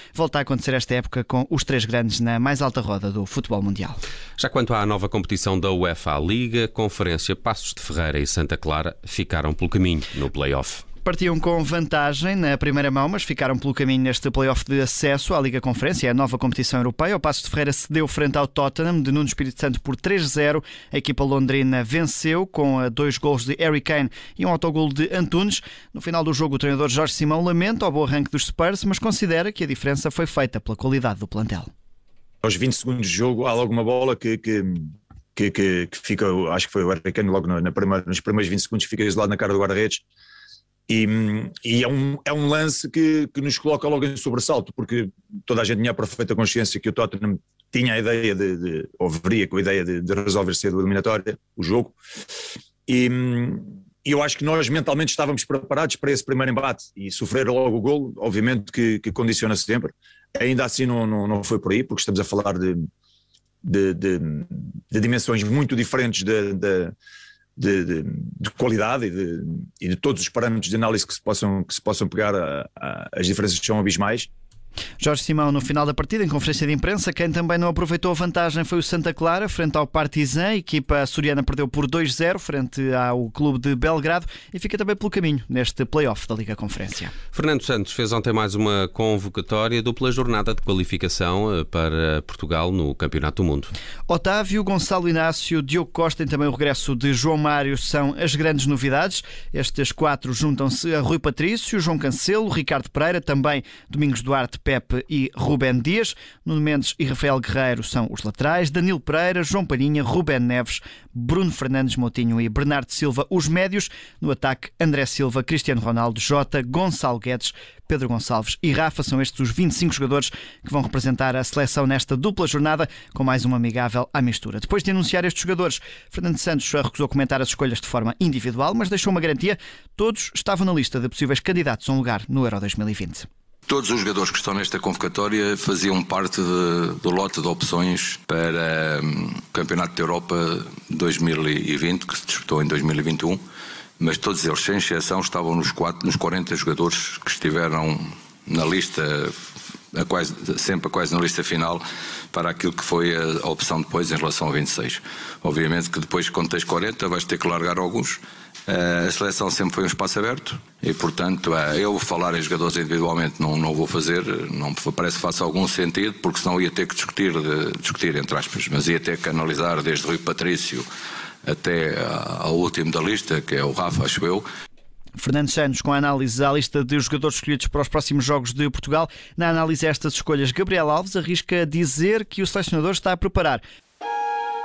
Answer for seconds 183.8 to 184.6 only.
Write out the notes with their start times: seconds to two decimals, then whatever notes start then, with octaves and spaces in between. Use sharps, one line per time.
184.02 A#4 G#5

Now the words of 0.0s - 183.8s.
Volta a acontecer esta época com os três grandes na mais alta roda do futebol mundial. Já quanto à nova competição da UEFA Liga, Conferência Passos de Ferreira e Santa Clara ficaram pelo caminho no play-off. Partiam com vantagem na primeira mão, mas ficaram pelo caminho neste play-off de acesso à Liga Conferência, a nova competição europeia. O Passos de Ferreira cedeu frente ao Tottenham de Nuno Espírito Santo por 3-0. A equipa londrina venceu com eh, dois gols de Harry Kane e um autogol de Antunes. No final do jogo, o treinador Jorge Simão lamenta o bom arranque dos Spurs, mas considera que a diferença foi feita pela qualidade do plantel. Aos 20 segundos de jogo, há logo uma bola que, que que, que, que fica, acho que foi o Arcano logo na, na primeira, nos primeiros 20 segundos, fica isolado na cara do guarda-redes. E, e, é, um, é um lance que, que nos coloca logo em sobressalto, porque toda a gente tinha a perfeita consciência que o Tottenham tinha a ideia de, de ou veria com a ideia de, de resolver cedo a eliminatória, o jogo, e, e, eu acho que nós mentalmente estávamos preparados para esse primeiro embate e sofrer logo o gol, obviamente que, que condiciona sempre, ainda assim não, não, não foi por aí, porque estamos a falar de, de, de, de dimensões muito diferentes de, de, de, de, de qualidade e de, e de, todos os parâmetros de análise que se possam, que se possam pegar, a, a, as diferenças são abismais Jorge Simão, no final da partida, em conferência de imprensa, quem também não aproveitou a vantagem foi o Santa Clara, frente ao Partizan. A equipa açoriana perdeu por 2-0 frente ao clube de Belgrado e fica também pelo caminho neste play-off da Liga Conferência. Fernando Santos fez ontem mais uma convocatória dupla jornada de qualificação eh, para Portugal no Campeonato do Mundo. Otávio, Gonçalo Inácio, Diogo Costa e também o regresso de João Mário são as grandes novidades. Estes quatro juntam-se a Rui Patrício, João Cancelo, Ricardo Pereira, também Domingos Duarte Pepe e Rubén Dias. Nuno Mendes e Rafael Guerreiro são os laterais. Danilo Pereira, João Palhinha, Rubén Neves, Bruno Fernandes Motinho e Bernardo Silva, os médios. No ataque, André Silva, Cristiano Ronaldo, Jota, Gonçalo Guedes, Pedro Gonçalves e Rafa. São estes os 25 jogadores que vão representar a seleção nesta dupla jornada, com mais uma amigável à mistura. Depois de anunciar estes jogadores, Fernando Santos recusou comentar as escolhas de forma individual, mas deixou uma garantia: todos estavam na lista de possíveis candidatos a um lugar no Euro 2020. Todos os jogadores que estão nesta convocatória faziam parte de, do lote de opções para um, o Campeonato da Europa 2020, que se disputou em 2021, mas todos eles, sem exceção, estavam nos, quatro, nos 40 jogadores que estiveram na lista, a quase, sempre quase na lista final, para aquilo que foi a, a opção depois em relação ao 26. Obviamente que depois, quando tens 40, vais ter que largar alguns a seleção sempre foi um espaço aberto e, portanto, eh, eu falar em jogadores individualmente não, não vou fazer, não parece que faça algum sentido, porque senão ia ter que discutir, discutir entre aspas, mas ia ter que analisar desde Rui Patrício até ao último da lista, que é o Rafa, acho eu, Fernando Santos, com a análise à lista de jogadores escolhidos para os próximos Jogos de Portugal. Na análise estas escolhas, Gabriel Alves arrisca dizer que o selecionador está a preparar